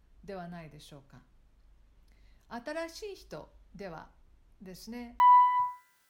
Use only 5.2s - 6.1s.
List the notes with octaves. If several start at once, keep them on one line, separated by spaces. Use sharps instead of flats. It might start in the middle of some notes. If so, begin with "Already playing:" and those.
Already playing: B5